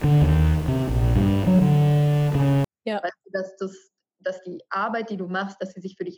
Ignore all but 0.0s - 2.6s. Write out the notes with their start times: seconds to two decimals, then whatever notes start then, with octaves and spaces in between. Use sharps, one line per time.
0.04 D3
0.22 D#2
0.68 C3
0.89 A#1
1.16 G2
1.47 F#3
1.61 D3
2.35 C#3